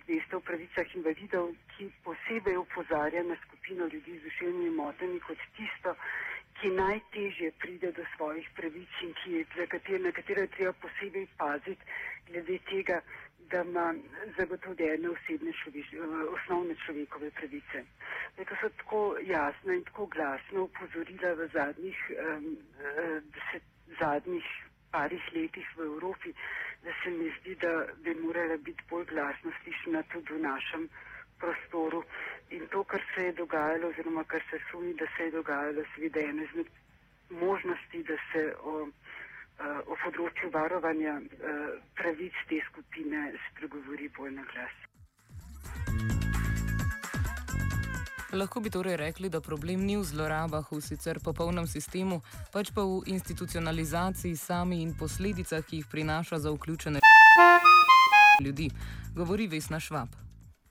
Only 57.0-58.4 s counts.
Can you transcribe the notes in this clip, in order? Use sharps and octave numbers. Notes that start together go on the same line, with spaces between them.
A5
F4
D#6
C6
G#5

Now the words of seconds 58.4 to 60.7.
ljudi, govori Vesna Švab.